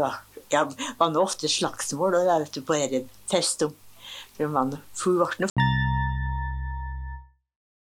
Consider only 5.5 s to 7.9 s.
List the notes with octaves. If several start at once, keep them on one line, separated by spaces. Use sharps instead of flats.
C2 A#5 A6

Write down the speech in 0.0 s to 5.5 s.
var ja, var nå ofte slagsmål da, vet du, på disse festene. For full- ble nå